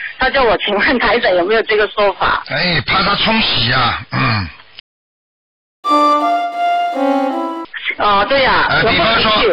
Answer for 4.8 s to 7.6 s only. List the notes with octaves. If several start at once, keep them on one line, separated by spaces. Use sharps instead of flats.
D4 D6
F5
F5
C4 C#4
E4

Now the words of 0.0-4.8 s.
他叫我请问台长有没有这个说法？哎，怕他冲喜呀，嗯。